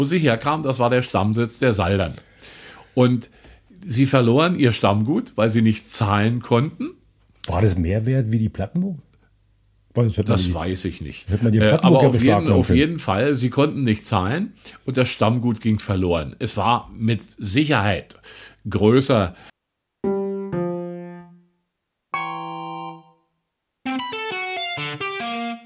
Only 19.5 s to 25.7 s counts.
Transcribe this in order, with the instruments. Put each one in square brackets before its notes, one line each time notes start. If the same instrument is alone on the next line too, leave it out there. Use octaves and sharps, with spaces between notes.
[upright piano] G3
F3
[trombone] E3 [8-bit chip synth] G5 A#5 C6 [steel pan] C#6
[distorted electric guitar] C4
B5
A4
F#4
F5
D3
G4
A#3